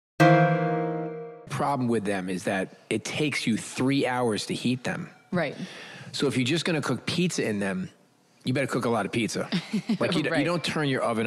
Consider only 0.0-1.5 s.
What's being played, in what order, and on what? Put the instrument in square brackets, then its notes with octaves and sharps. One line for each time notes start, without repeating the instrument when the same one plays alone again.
[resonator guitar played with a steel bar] D#3 E3 A#3 C5